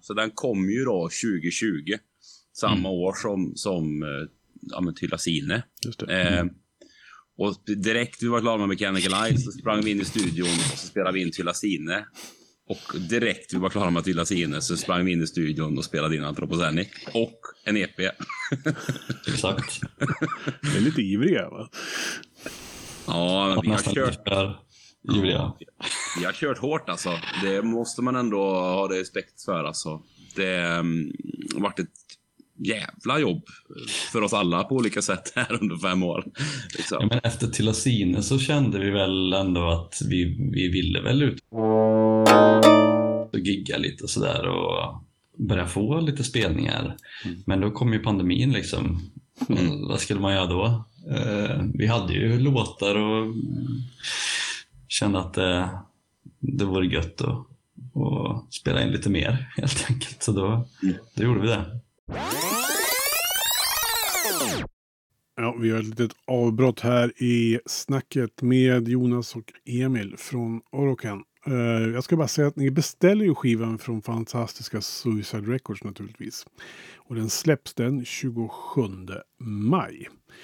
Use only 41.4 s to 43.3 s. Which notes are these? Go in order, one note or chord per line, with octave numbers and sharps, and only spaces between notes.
A2
B2 G#3 D#4
D#4 D5